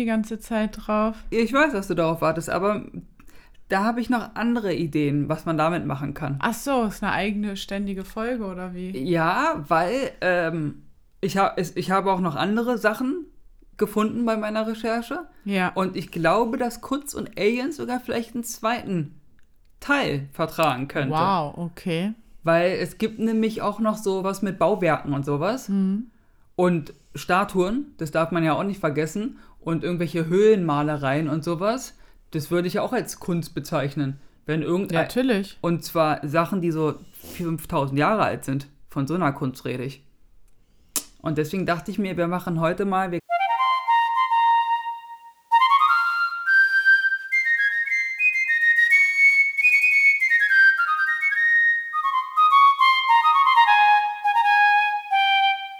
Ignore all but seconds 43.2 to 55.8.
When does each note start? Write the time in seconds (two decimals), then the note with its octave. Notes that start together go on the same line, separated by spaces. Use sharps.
43.30 F5
43.39 G5
43.48 A#5
43.58 C6
43.87 A#5
44.15 C6
44.30 A#5
45.52 A#5
45.60 C6
45.70 C#6
45.79 D#6
45.88 F6
46.46 G6
47.32 C7
47.45 A#6
47.58 G#6
47.71 A#6
47.86 C#7
47.90 C7
48.19 D#7
48.33 C7
48.48 A#6
48.62 A#6
48.77 A#6
48.91 C#7
49.58 C#7
49.63 D#7
49.72 C#7
49.82 D#7
49.92 C#7
50.21 C7
50.30 A#6
50.40 G#6
50.49 G6
50.78 F6
50.87 D#6
50.97 G6
51.07 A#6
51.21 C#7
51.31 G#6
51.36 A#6
51.93 D#6
52.03 C#6
52.13 C6
52.37 D#6
52.51 C#6
52.79 C6
53.08 A#5
53.23 D#6
53.34 C#6
53.45 C6
53.56 A#5
53.67 G#5
54.24 G#5
54.34 A#5
54.43 G#5
55.11 G5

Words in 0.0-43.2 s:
ganze Zeit drauf. Ich weiß, dass du darauf wartest, aber da habe ich noch andere Ideen, was man damit machen kann. Ach so, ist eine eigene ständige Folge oder wie? Ja, weil ähm, ich, es- ich habe auch noch andere Sachen gefunden bei meiner Recherche. Ja. Und ich glaube, dass Kunst und Aliens sogar vielleicht einen zweiten Teil vertragen könnte. Wow, okay. Weil es gibt nämlich auch noch sowas mit Bauwerken und sowas. Und Statuen, das darf man ja auch nicht vergessen. Und irgendwelche Höhlenmalereien und sowas, das würde ich ja auch als Kunst bezeichnen. Wenn irgendein, Natürlich. und zwar Sachen, die so 5000 Jahre alt sind. Von so einer Kunst rede ich. Und deswegen dachte ich mir, wir machen heute mal, wir